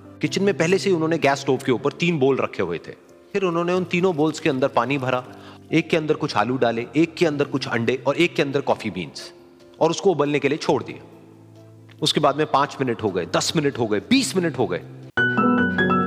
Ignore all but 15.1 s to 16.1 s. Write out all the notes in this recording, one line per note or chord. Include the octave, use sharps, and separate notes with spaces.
B2 F#6
G#3 B3 E6
F#2 F#6
C#3 F#3 B3 G#6
E6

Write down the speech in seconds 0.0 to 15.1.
किचन में पहले से ही उन्होंने गैस स्टोव के ऊपर तीन बोल रखे हुए थे। फिर उन्होंने उन तीनों बोल्स के अंदर पानी भरा एक के अंदर कुछ आलू डाले, एक के अंदर कुछ अंडे और एक के अंदर कॉफ़ी बीन्स और उसको उबलने के लिए छोड़ दिया। उसके बाद में पाँच मिनट हो गए, दस मिनट हो गए, बीस मिनट हो गए